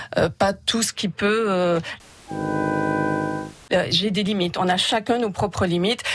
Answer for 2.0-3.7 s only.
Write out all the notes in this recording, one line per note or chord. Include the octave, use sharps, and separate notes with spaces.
G#1 D3 D#4 B4 G5